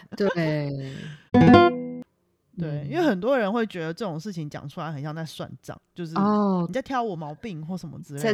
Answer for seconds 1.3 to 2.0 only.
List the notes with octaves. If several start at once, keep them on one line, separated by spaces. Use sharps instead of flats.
B3
E3
B3
F4